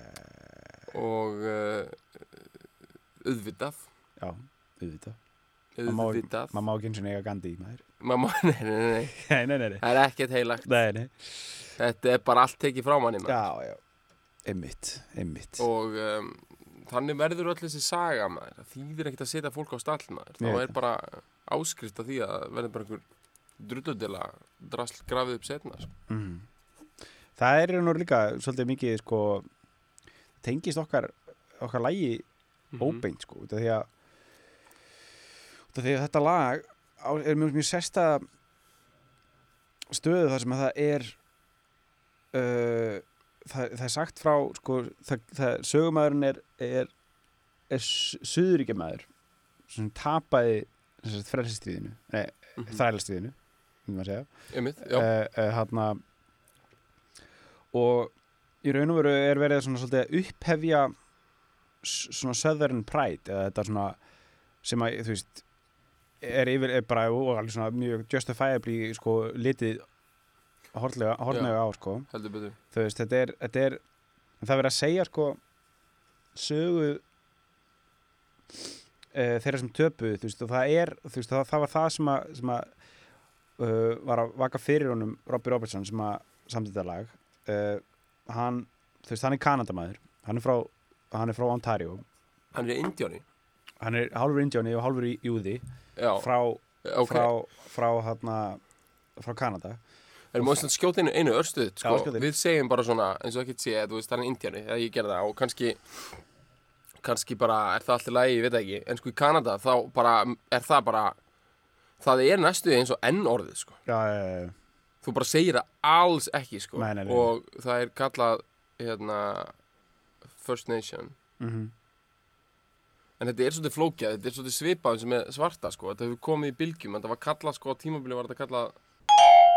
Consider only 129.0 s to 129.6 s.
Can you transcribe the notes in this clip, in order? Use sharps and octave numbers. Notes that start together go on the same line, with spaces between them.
G#5
F5 G5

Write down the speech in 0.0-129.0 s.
og uh, auðvitað. Já, auðvitað auðvitað maður má ekki eins og nega gandi í maður nei, nei, nei, það er ekkert heilagt. Þetta er bara allt tekið frá manni já, já, einmitt, einmitt. og um, þannig verður öll þessi saga maður. Þýðir ekkert að setja fólk á stall maður. Þá er bara áskrift að því að verður bara einhver drulludela drasl grafið upp setna sko. mm. það er nú líka svolítið mikið sko, tengist okkar okkar lægi mm -hmm. óbeint sko, því að að þetta lag er mjög, mjög sérsta stöðu þar sem að það er uh, það, það er sagt frá sko, það, það, sögumæðurinn er er, er suðuríkjamaður sem tapaði frelsistíðinu nei, Mhm. þrælastíðinu myndum að uh, og í raun og veru er verið svona svolítið að upphefja svona southern pride eða þetta svona sem að þú veist er yfir er bara og alveg svona mjög justifiably sko litið hortlega, hortlega á sko. Þú veist þetta er, þetta er það er verið að segja sko sögu uh, þeirra sem töpuð þú veist og það er veist það, það var það sem að, sem að uh, var að vaka fyrir honum Robbie Robertson sem að samt þetta lag. Uh, hann þú veist hann er kanadamæður hann er frá, hann er frá Ontario. Hann er indjáni hann er hálfur indjóni og hálfur í júði já, frá, ok frá, frá, hana, frá Kanada en maður svona skjóta einu, einu örstuð Já, sko. við segjum bara svona eins og ekki sé þú veist hann er indjáni þegar ég gerði það og kannski kannski bara er það alltaf lægi, ég veit ekki en sko í Kanada þá bara er það bara það er næstuði eins og enn orðið sko. já, uh, þú bara segir það alls ekki sko. Nei, nei, nei. og það er kallað hérna First Nation mm en þetta er svolítið flókjað, þetta er svolítið svipað sem er svarta sko, þetta hefur komið í bylgjum en það var kallað sko, á tímabili var þetta kallað